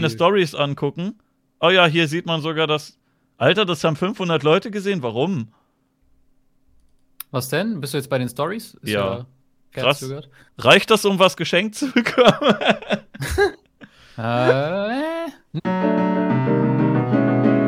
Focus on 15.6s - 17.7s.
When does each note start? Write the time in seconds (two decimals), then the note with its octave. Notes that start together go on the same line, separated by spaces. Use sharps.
15.65 F#3
15.81 A3 D4
15.97 F#3
16.14 A3 D4
16.30 C3
16.46 D#3 G3 A#3
16.63 C3
16.79 D#3 G3 A#3
16.95 B2
17.11 G#3 C#4 E4
17.28 B2
17.44 G#3 C#4 E4